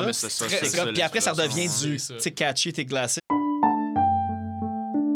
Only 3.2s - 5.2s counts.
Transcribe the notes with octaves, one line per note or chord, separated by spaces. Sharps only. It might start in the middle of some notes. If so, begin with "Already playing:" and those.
D4 B5
A3 A5
F#2 G5
A3
A3
D4